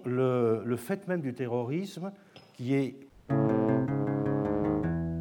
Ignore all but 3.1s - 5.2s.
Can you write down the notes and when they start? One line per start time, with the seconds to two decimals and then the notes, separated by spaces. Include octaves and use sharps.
3.30 A2 C#3
3.49 C3
3.68 C3
3.87 G#2 C#3
4.07 C#3
4.26 C#3
4.45 D2 D3
4.64 D#2 D#3
4.83 E2 E3